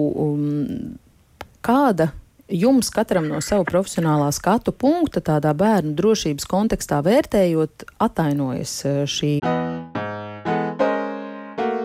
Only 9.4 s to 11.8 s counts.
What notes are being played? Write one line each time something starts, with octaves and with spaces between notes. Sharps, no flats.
E2 E3 B3 D#5
G#2
E3 G#3 B3 A4
G#3 C#4 A#4 C5 D#5
A3 A#3 F#4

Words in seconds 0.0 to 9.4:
um, kāda jums katram no sava profesionālā skatu punkta, tādā bērnu drošības kontekstā vērtējot, atainojas e, šī